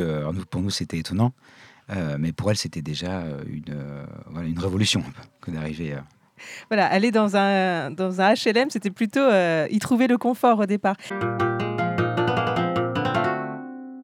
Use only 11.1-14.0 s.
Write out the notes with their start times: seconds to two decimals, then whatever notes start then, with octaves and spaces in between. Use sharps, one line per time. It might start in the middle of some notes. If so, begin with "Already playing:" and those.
Already playing: G3 A#3 G4
11.21 A#2
11.39 A#2 G4
11.60 G#3
11.78 F3 F4
11.98 A#2 D#4
12.17 A#2 D4
12.27 B3
12.37 G#3 A#3
12.47 B3
12.56 F3 C4
12.76 A#2
12.95 D3 B3
13.05 C4
13.14 A3 F4
13.24 F#4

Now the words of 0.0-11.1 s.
Euh, pour nous, c'était étonnant. mais pour elle, c'était déjà une, une révolution que d'arriver. Voilà, aller dans un, dans un HLM, c'était plutôt y trouver le confort au départ.